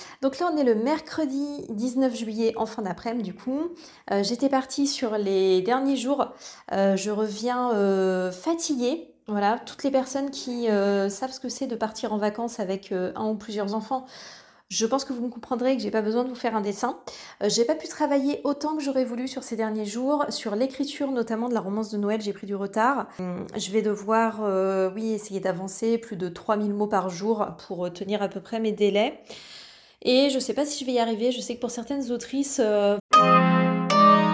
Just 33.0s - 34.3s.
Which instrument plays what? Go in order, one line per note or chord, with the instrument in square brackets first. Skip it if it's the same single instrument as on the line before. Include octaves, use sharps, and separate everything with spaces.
[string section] F3 G#3 C4 [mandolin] D#5
[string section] F3 G#3 D#4 [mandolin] D5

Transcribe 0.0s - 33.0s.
Donc là, on est le mercredi 19 juillet en fin d'après-midi du coup. Euh, j'étais partie sur les derniers jours. Euh, je reviens euh, fatiguée. Voilà, toutes les personnes qui savent ce que c'est de partir en vacances avec un ou plusieurs enfants je pense que vous me comprendrez que j'ai pas besoin de vous faire un dessin. Euh, j'ai pas pu travailler autant que j'aurais voulu sur ces derniers jours. Sur l'écriture notamment de la romance de Noël, j'ai pris du retard. Hum, je vais devoir, euh, oui, essayer d'avancer plus de 3000 mots par jour pour tenir à peu près mes délais. Et je sais pas si je vais y arriver. Je sais que pour certaines autrices,